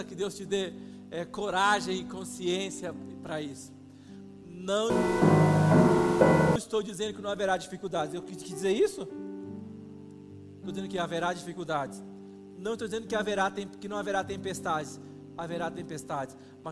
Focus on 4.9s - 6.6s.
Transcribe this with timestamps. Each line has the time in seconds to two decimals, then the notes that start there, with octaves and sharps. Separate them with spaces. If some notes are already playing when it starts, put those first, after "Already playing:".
Already playing: B1 A#2 F#3 B4
5.21 G#1 G#2 D#3 F#3
5.71 B1 A#2 F#3
6.20 F1 D#2 D#3 F#3 B4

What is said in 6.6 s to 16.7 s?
estou dizendo que não haverá dificuldades. Eu quis dizer isso? Estou dizendo que haverá dificuldades. Não estou dizendo que, haverá, que não haverá tempestades. Haverá tempestades. Mas